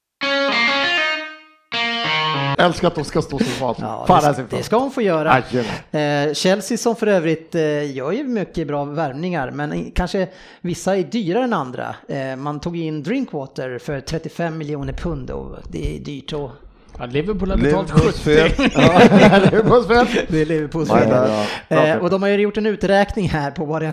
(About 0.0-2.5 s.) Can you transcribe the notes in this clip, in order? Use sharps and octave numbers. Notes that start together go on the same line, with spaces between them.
C#4
G#3
A#3
C#4
F4
D#4
A#3
D#3
C#3